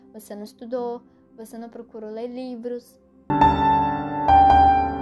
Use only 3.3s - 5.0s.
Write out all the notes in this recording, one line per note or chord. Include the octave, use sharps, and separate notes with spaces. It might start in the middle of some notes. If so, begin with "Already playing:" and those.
Already playing: D3 G3 C#4 A5
A5
G5
G5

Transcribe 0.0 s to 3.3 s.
você não estudou, você não procurou ler livros,